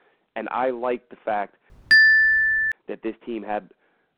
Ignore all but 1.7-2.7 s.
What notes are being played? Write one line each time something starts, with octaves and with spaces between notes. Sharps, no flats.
A6